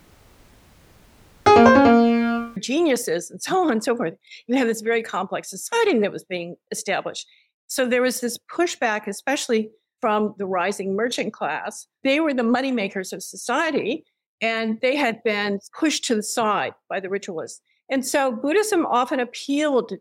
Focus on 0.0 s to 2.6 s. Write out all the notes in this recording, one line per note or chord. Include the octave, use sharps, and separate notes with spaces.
G#4
A#3
C5
C#4
A#3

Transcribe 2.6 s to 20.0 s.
geniuses and so on and so forth. You have this very complex society that was being established. So there was this pushback especially from the rising merchant class they were the moneymakers of society and they had been pushed to the side by the ritualists and so Buddhism often appealed